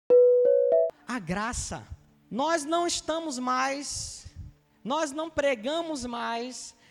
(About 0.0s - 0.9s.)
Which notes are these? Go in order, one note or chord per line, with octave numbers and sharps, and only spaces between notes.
B4
C#5
E5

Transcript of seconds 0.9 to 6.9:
a graça. Nós não estamos mais, nós não pregamos mais,